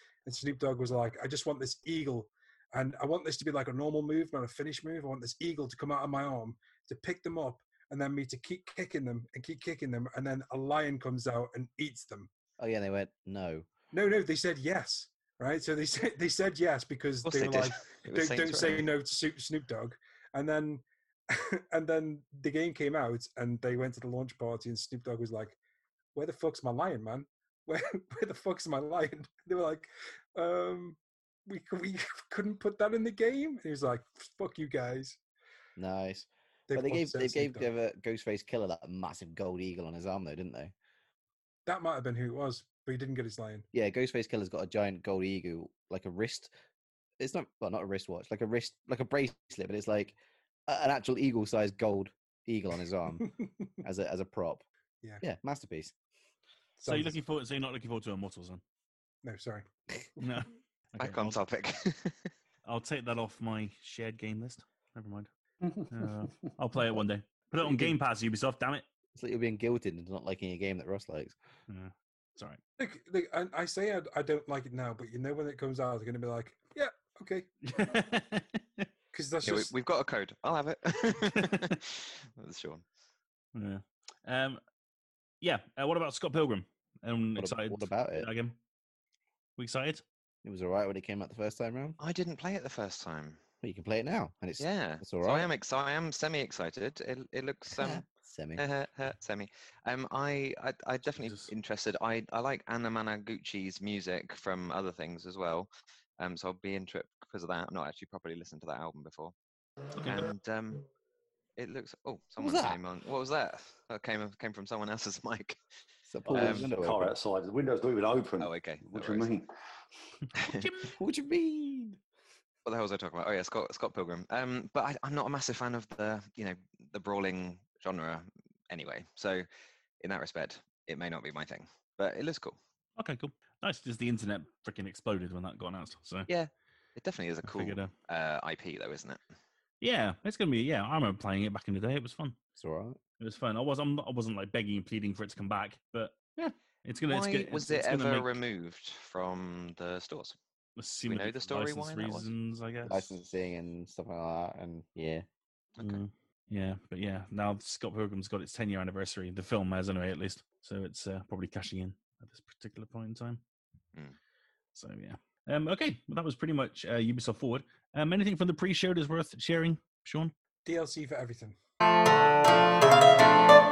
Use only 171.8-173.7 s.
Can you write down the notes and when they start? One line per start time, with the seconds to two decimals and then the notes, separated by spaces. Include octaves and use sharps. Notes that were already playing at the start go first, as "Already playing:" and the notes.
Already playing: F3 A3
172.06 D3
172.44 F3 A3
172.81 C#3 E5
172.91 F5
173.01 E5
173.19 F3 A3 D4
173.49 D5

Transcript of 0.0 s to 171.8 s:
And Snoop Dogg was like, I just want this eagle and I want this to be like a normal move, not a finish move. I want this eagle to come out of my arm to pick them up and then me to keep kicking them and keep kicking them and then a lion comes out and eats them. oh yeah they went no No, no, they said yes. Right, so they said they said yes because they they were did. like, don't, don't say no to Snoop, Snoop Dogg. And then and then the game came out and they went to the launch party and Snoop Dogg was like, Where the fuck's my lion, man? Where where the fuck's my lion? They were like, um, we we couldn't put that in the game. And he was like, Fuck you guys. nice but they They've gave they upset Snoop gave Dogg. uh, Ghostface Killah that massive gold eagle on his arm though didn't they that might have been who it was, but he didn't get his lion. Yeah, Ghostface Killah's got a giant gold eagle, like a wrist it's not well, not a wristwatch, like a wrist, like a bracelet, but it's like an actual eagle-sized gold eagle on his arm as a as a prop. Yeah. yeah, masterpiece. So you're looking forward. So you're not looking forward to Immortals then? No, sorry. No. Okay, Back on I'll, topic. I'll take that off my shared game list. Never mind. Uh, I'll play it one day. Put it on Game Pass, Ubisoft. Damn it. It's like you're being guilted into not liking a game that Ross likes. Yeah, it's all right. Look, look I, I say I, I don't like it now, but you know when it comes out, they're going to be like, yeah, okay, because that's Yeah, we, just we've got a code. I'll have it. That's Sean. yeah. Um. Yeah. Uh, what about Scott Pilgrim? I'm What, excited. what about it? Again. We excited? It was alright when it came out the first time round. I didn't play it the first time. Well, you can play it now, and it's Yeah, it's so I am ex- I am semi excited. It it looks um semi. semi. Um, I I, I definitely Jesus. interested. I I like Anamanaguchi's music from other things as well. Um, so I'll be into it because of that. I've not actually properly listened to that album before, Okay. and um, it looks. Oh, was someone that? came on. What was that? That came came from someone else's mic. So Oh, Paul Um, was there's a car outside. The window's not even open. Oh, okay. no what do you mean? What do you mean? What the hell was I talking about? Oh yeah, Scott Scott Pilgrim. Um, but I, I'm not a massive fan of the you know the brawling genre anyway. So in that respect, it may not be my thing, but it looks cool. Okay, cool. Nice. Just the internet freaking exploded when that got announced. So Yeah, it definitely is a cool figured, uh, uh, IP though, isn't it? yeah, it's gonna be. Yeah, I remember playing it back in the day. It was fun. It's alright. It was fun. I was. I'm, not- I wasn't like begging and pleading for it to come back, but yeah, it's gonna. it's Why gonna, was it's, it it's gonna ever make- removed from the stores? Assumedly know the story license why reasons, I guess. Licensing and stuff like that, and yeah, Okay. Mm, yeah, but yeah, now Scott Pilgrim's got its 10 year anniversary. The film has anyway, at least. So it's uh, probably cashing in at this particular point in time. Mm. So yeah. Um, okay, well, that was pretty much uh, Ubisoft Forward. Um, anything from the pre-show that's worth sharing, Sean? DLC for everything.